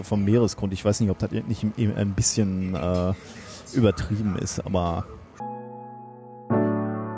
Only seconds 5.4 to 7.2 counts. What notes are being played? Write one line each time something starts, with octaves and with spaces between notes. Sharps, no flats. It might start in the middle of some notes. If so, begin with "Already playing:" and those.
Already playing: B2 A3 G#5
A2 F#3 A3 D4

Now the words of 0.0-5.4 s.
vom Meeresgrund. Ich weiß nicht, ob das nicht ein bisschen äh, übertrieben ist, aber